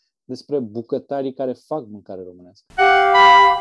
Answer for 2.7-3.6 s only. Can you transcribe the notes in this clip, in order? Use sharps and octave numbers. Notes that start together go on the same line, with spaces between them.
G4 F5 F#5 D6
B5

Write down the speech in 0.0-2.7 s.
despre bucătarii care fac mâncare românească.